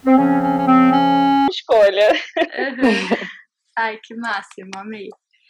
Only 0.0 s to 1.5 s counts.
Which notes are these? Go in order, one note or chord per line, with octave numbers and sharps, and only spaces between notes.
C4
C#3 F3 C4 C#4
C#4
C#4
C4
C#4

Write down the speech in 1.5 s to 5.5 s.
escolha. Uhum. Ai, que máximo, amei.